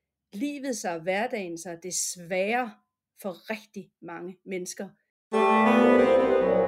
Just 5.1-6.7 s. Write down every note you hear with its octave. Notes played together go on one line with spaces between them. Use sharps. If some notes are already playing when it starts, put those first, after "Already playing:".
G3 A3
A#2
B3
C2
C2 C4
C2 B3
A#2 F#3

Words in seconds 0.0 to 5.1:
livet sig, hverdagen sig, desværre for rigtig mange mennesker